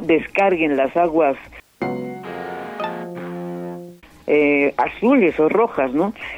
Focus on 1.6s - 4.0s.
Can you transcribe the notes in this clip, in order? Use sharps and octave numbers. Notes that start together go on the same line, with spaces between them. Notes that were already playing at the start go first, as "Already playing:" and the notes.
C#2 F#3 B3 F#5 C7
F2 G#3 A#3
F3 D#5 A5
B1 F2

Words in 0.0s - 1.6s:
descarguen las aguas